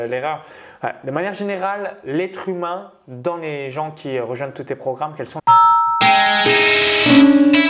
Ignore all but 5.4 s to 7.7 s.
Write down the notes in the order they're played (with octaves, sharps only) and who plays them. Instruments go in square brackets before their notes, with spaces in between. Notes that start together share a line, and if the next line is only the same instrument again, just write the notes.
[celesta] A#5 E6
[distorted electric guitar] G#3 [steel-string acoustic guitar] G5
[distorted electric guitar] D#4 E4 [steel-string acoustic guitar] G#4
[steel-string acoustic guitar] C#4 D4
[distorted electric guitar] E4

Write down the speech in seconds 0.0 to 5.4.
l'erreur. De manière générale, l'être humain, dans les gens qui rejoignent tous tes programmes, quelles sont